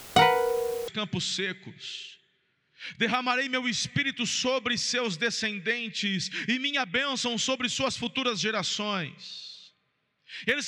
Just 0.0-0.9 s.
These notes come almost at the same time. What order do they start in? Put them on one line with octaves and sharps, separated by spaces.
F#5 A#4 B4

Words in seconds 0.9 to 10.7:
campos secos. Derramarei meu espírito sobre seus descendentes e minha bênção sobre suas futuras gerações. Eles